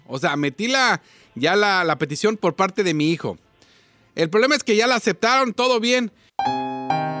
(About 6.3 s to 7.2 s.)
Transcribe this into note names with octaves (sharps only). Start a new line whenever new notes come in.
G5
C3 G#5
D#3 G5